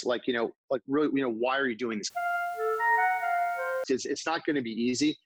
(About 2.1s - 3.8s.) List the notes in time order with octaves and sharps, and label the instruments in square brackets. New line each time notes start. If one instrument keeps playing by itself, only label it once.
[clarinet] F5
A4
A#5
F#5
F5
C5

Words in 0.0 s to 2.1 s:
like, you know, like really, you know, why are you doing this?